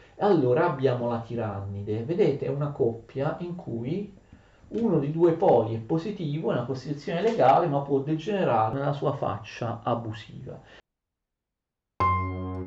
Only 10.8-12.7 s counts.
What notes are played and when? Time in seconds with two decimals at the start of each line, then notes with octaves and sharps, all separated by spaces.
12.00 F#2 C6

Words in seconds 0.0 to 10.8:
allora abbiamo la tirannide. Vedete, è una coppia in cui uno dei due poli è positivo, è una costituzione legale, ma può degenerare nella sua faccia abusiva.